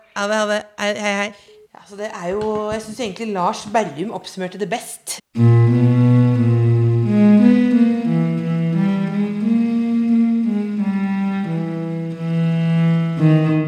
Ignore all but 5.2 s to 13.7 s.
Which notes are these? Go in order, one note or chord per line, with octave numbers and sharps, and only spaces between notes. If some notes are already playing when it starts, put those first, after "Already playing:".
A#2
B2
A#2
G#3
B3
A#3
E3
E3
G3
G#3
A#3
A#3
G#3
G3
E3
E3
D#3